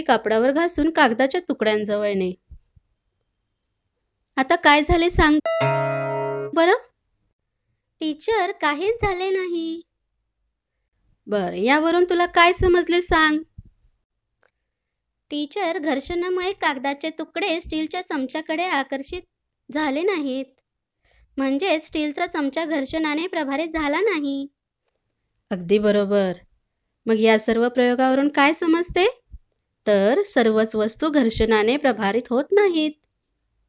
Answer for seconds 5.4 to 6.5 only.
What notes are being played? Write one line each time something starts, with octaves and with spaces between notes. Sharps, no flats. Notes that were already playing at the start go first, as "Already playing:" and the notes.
E5
C#3 D#4